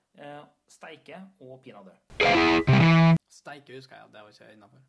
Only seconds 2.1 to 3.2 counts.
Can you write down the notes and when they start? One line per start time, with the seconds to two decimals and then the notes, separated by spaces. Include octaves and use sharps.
2.21 G#4 B4 C5 F5
2.35 E4 G#4
2.68 C3 G3
2.80 E3